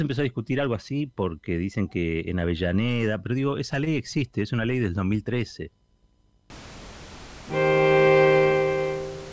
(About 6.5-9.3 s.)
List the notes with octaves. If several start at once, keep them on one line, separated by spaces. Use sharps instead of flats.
D#3 G4 C5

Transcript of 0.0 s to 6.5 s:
se empezó a discutir algo así porque dicen que en Avellaneda, pero digo, esa ley existe, es una ley del 2013.